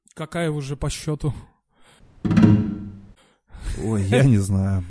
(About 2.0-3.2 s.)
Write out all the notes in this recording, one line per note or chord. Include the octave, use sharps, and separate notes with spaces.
G#2
G3
G#3
G#2
G2